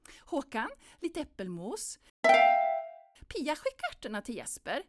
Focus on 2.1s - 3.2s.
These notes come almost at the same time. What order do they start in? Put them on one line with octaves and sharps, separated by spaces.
E5 G5 F5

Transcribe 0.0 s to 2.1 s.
Håkan, lite äppelmos.